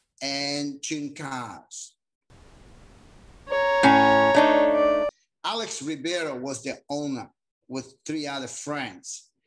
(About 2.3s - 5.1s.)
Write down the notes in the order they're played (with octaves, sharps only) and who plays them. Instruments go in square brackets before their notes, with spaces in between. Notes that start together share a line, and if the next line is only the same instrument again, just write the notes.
[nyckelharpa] C#5 A#5
[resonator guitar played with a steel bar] A2 C#4
A3 D4 D#4
[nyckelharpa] D5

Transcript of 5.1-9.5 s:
Alex Ribeiro was the owner with three other friends.